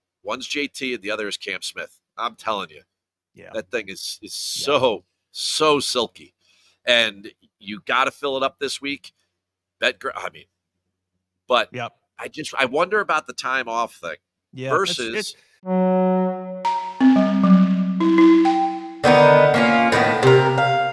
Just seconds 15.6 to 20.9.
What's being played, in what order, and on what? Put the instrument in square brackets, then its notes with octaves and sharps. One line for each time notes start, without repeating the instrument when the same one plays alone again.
[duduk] F#3
[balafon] A#5
C4
G3
F#3
E4
E4
G5
[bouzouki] D3 D#3 B3 D#4
A#3 C#4 F4
A2 D#3 A#3 B3
C3 A#4
F5